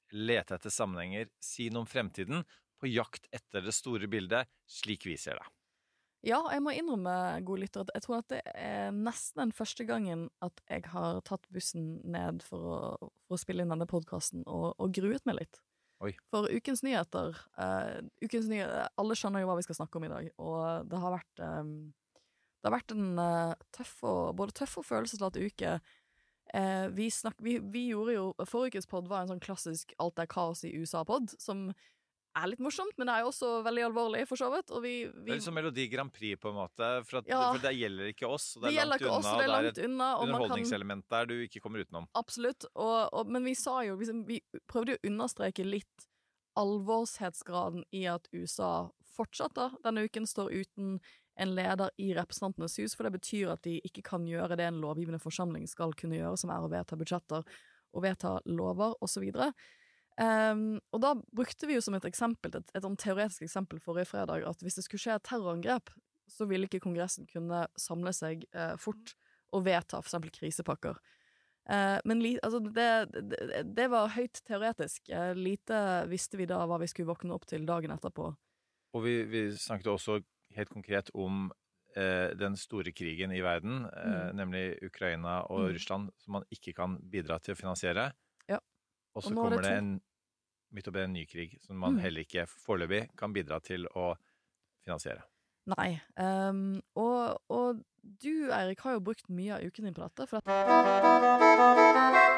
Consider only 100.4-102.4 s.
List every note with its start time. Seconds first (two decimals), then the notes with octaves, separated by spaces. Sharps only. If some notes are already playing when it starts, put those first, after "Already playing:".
100.47 G3
100.66 B3 E4
100.84 G3
101.03 B3 E4
101.21 B3
101.40 E4 A4
101.58 B3
101.76 E4 A4
101.94 C4
102.12 F#4 C5 E5